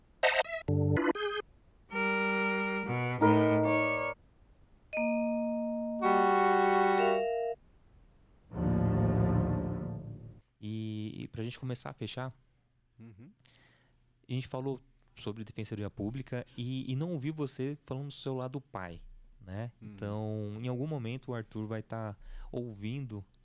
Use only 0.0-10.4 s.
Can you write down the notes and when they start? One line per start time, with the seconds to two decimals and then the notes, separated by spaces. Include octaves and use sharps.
0.23 C5 D#5 E5 F#5 A5 A#5
0.45 E5
0.68 G2 D3
0.97 D4 E4 F4 B4
1.15 G#4 G6
1.92 G3 A#4
2.86 B2
3.21 A2 D#4 A#4 B4
3.65 C#5 D5 D6
4.93 A#3 D#5
6.03 G3 F#4
6.98 A#4 E5 F5
8.53 A#1 D#2 A2 D3 F3 A3